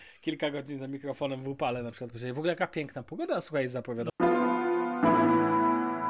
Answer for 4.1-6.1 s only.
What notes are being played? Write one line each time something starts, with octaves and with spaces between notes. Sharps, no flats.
F3 B3 F4
A2 E3 B3 E4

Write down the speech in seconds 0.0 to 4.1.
kilka godzin za mikrofonem w upale na przykład. W ogóle jaka piękna pogoda, słuchaj, jest zapowiadana.